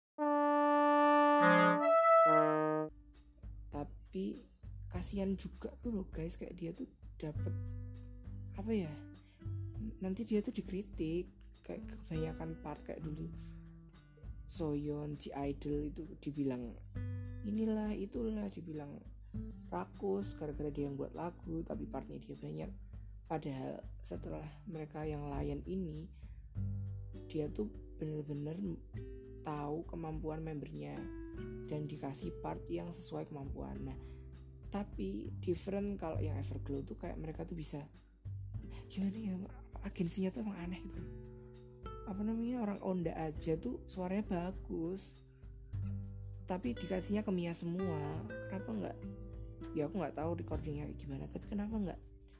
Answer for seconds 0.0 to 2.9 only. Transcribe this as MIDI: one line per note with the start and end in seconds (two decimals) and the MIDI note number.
0.20 1.87 62
1.41 1.72 53
1.41 1.72 56
1.82 2.51 76
2.26 2.83 51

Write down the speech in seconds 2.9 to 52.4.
Tapi kasihan juga tuh loh guys. Kayak dia tuh dapet apa ya nanti dia tuh dikritik kayak kebanyakan part kayak dulu. Soyeon si idol itu dibilang inilah itulah dibilang rakus gara-gara dia yang buat lagu tapi partnya dia banyak. Padahal setelah mereka yang lain ini dia tuh bener-bener tahu kemampuan membernya dan dikasih part yang sesuai kemampuan. Nah tapi different kalau yang Everglow tuh kayak mereka tuh bisa gimana ya agensinya tuh emang aneh gitu. Apa namanya orang Onda aja tuh suaranya bagus tapi dikasihnya ke Mia semua. Kenapa nggak? Ya aku nggak tahu recordingnya gimana tapi kenapa nggak?